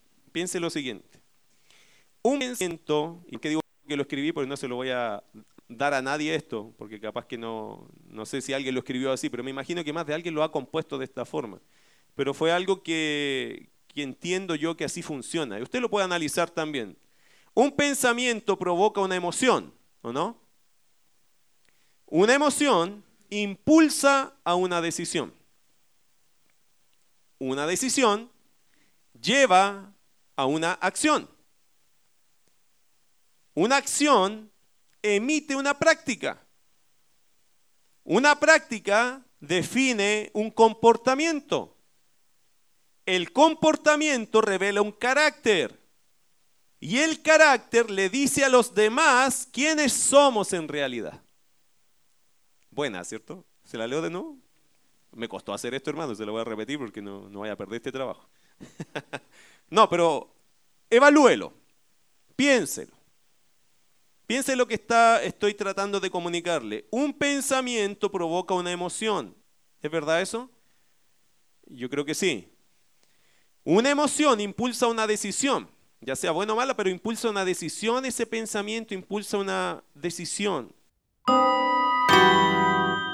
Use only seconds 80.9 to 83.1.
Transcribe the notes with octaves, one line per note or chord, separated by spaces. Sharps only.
B3 C4 D4 B5 D#6
F#2 E3 G3 F#4 G6 G7